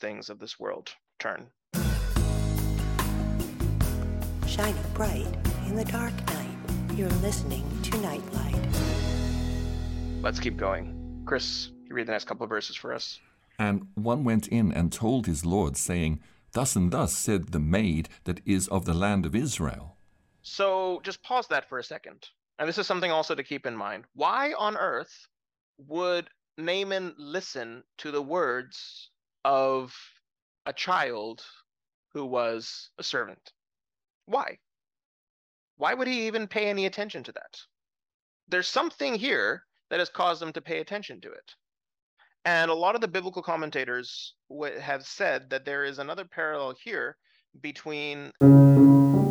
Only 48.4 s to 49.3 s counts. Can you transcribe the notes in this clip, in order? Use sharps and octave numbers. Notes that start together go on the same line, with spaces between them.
C#3
C#3
G3